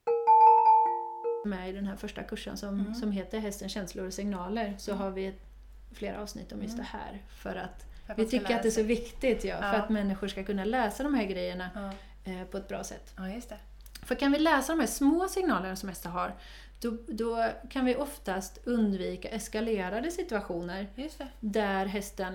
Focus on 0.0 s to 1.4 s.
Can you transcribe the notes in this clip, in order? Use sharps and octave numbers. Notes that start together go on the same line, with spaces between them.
A#4 G#5
A5
A5
A#4 A#5
A#5
A5
F4 G#5
A#4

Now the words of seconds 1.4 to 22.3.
med i den här första kursen som, Mm. som heter Hästen, känslor och signaler. Så Mm. har vi flera avsnitt om just Mm. det här. För att För vi tycker att det är så viktigt ja, för Ja. att människor ska kunna läsa de här grejerna Ja. eh, på ett bra sätt. ja, just det. För kan vi läsa de här små signalerna som hästar har, då, då kan vi oftast undvika eskalerade situationer där hästen